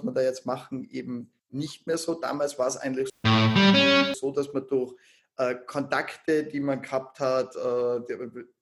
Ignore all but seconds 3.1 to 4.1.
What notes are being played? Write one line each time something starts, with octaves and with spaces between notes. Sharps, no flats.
A2
G3
C#4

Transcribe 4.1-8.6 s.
so, dass man durch äh, Kontakte, die man gehabt hat, äh,